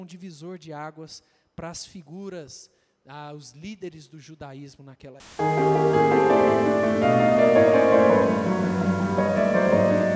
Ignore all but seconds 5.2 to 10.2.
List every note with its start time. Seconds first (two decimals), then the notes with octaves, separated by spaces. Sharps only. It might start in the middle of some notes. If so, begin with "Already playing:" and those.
5.39 D#3 G#4
5.57 C#4 G4
5.75 A#3 G4
5.93 A2 G#4
6.11 C4 G4 A4
6.29 A3 C5 D5
6.47 A2 D5 E5
6.65 D4
6.83 A3
7.01 B2 D#5 F5
7.19 D#4 D#5 F5
7.37 A#3 D5 E5
7.55 A2 C#5 D#5
7.73 C#4 C5 D5
7.91 A3 C5 D5
8.10 G2 B4 C#5
8.28 G2
8.46 F#3
8.64 G2
8.81 G2
9.00 G3
9.17 G2 C#5 D#5
9.35 A3 D5 E5
9.53 F#3 C5 D5
9.72 G#2 C#5 D#5
9.90 D4